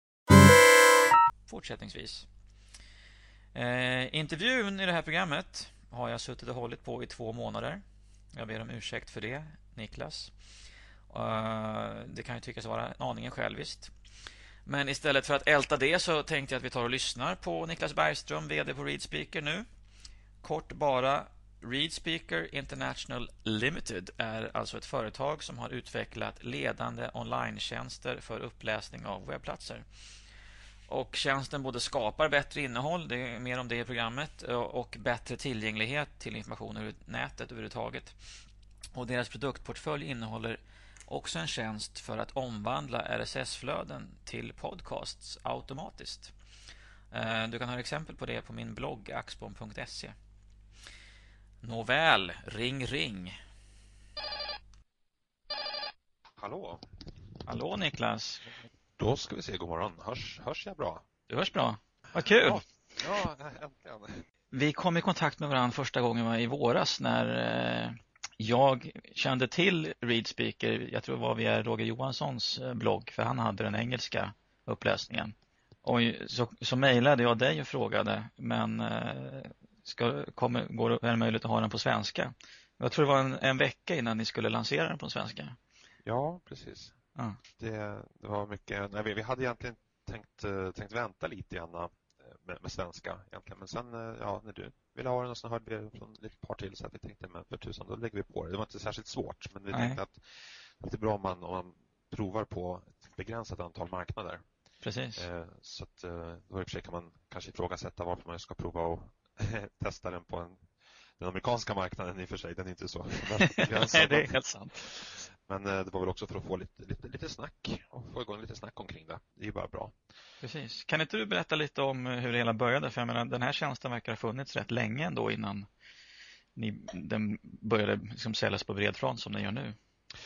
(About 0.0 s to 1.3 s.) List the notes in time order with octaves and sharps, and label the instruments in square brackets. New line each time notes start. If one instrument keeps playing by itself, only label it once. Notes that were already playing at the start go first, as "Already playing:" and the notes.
[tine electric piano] F#2 C#3 G3 [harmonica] D4 E4 C5
[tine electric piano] B4
A#5 E6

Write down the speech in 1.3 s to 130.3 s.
fortsättningsvis. intervjun i det här programmet har jag suttit och hållit på i två månader. Jag ber om ursäkt för det, Niklas. det kan ju tyckas vara aningen själviskt. Men istället för att älta det så tänkte jag att vi tar och lyssnar på Niklas Bergström, VD på ReadSpeaker nu. Kort bara. ReadSpeaker International Limited är alltså ett företag som har utvecklat ledande online för uppläsning av webbplatser. Och tjänsten både skapar bättre innehåll, det är mer om det i programmet, och bättre tillgänglighet till information ur nätet överhuvudtaget. Och deras produktportfölj innehåller också en tjänst för att omvandla RSS-flöden till podcasts automatiskt. Eh, du kan ha exempel på det på min blogg axbom.se. Nåväl, ring ring. Hallå. Hallå Niklas. Då ska vi se, god morgon. Hörs, hörs jag bra? Du hörs bra. Vad kul. Ja, ja äntligen. Vi kom i kontakt med varandra första gången i våras när eh, jag kände till ReadSpeaker, jag tror det var via Roger Johanssons eh, blogg, för han hade den engelska uppläsningen. Och så, så mejlade jag dig och frågade, men eh, ska, kommer, går det möjligt att ha den på svenska? Jag tror det var en, en vecka innan ni skulle lansera den på svenska. Ja, precis. Ja. Det, det var mycket, nej, vi, vi hade egentligen tänkt, eh, tänkt vänta lite grann med, med svenska egentligen. Men sen, ja, när du ville ha den och sen hörde vi från ett par till så att vi tänkte men för tusan, då lägger vi på det. Det var inte särskilt svårt men vi Nej. tänkte att det är bra om man, om man provar på ett begränsat antal marknader. Precis. Eh, så att eh, då i och för sig kan man kanske ifrågasätta varför man ska prova och testa den på en den amerikanska marknaden i och för sig, den är inte så Nej, det är helt sant. Men eh, det var väl också för att få lite, lite, lite snack och få igång lite snack omkring det. Det är ju bara bra. Precis. Kan inte du berätta lite om hur det hela började? För jag menar, den här tjänsten verkar ha funnits rätt länge ändå innan ni, den började liksom säljas på bred front som den gör nu.